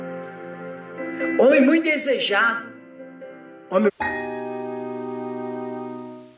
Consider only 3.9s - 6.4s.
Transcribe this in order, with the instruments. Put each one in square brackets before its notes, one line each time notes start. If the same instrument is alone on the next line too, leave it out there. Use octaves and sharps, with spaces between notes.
[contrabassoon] B2 [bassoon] D#4 [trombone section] G4 [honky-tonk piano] G#5 A#6